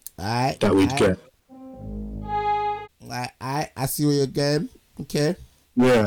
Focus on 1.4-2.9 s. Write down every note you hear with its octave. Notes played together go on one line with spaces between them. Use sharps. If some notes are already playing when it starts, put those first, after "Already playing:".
C4
G#1
G#4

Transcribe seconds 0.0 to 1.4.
I that we'd I, get.